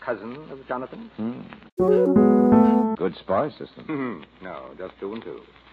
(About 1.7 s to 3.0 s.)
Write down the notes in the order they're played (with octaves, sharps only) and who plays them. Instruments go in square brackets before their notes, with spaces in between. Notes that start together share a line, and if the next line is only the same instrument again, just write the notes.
[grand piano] F#3 [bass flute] F#4
[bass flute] G#4
B4
C#4
[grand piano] G#3 [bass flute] B3
[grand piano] A3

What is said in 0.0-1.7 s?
cousin of Jonathan? Hmm.